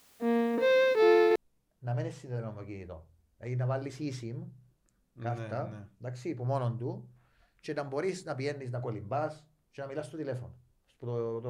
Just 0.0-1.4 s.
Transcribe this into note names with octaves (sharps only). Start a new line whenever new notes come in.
A#3
C5
F4 A4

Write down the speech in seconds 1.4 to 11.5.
να μην είναι συνδεδεμένο με το κινητό. Δηλαδή να βάλεις eSIM, κάρτα, Ναι, ναι. εντάξει, που μόνον του και να μπορείς να πιένεις να κολυμπάς και να μιλάς στο τηλέφωνο, στο το, το